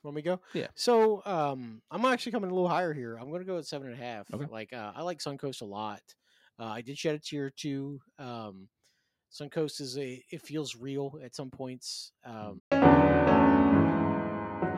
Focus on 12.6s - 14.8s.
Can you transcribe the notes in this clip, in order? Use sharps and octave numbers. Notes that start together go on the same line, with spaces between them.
C#4
E2 D3 F#3 B3 D4
A3 C#4
G#2 E3
F#3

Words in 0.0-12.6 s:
Want me go? Yeah. So, um, I'm actually coming a little higher here. I'm going to go at seven and a half. Okay. Like, uh, I like Suncoast a lot. Uh, I did shed a tear too. Um, Suncoast is a. It feels real at some points, Mm-hmm.